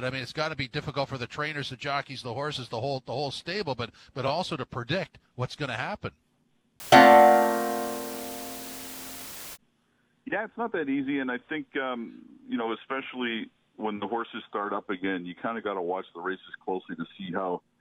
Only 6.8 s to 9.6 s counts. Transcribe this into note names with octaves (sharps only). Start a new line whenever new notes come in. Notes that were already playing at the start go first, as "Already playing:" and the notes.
A3 A#3 C4 F4 D5 F#5